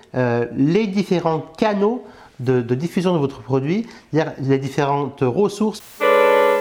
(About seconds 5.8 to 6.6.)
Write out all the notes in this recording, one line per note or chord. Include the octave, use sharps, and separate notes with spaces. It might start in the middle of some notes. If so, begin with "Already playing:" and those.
G#3 C#4 D4 A4 B4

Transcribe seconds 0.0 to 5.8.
euh, les différents canaux de, diffusion de votre produit, c'est-à-dire les différentes ressources